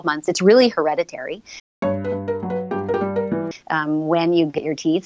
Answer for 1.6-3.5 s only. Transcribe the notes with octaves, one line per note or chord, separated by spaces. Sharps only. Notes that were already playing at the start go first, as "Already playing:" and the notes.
G2 C#5
B4
G2
A#4
F#3
B4
G2 G4
A#4
G4
G3
A#4
E3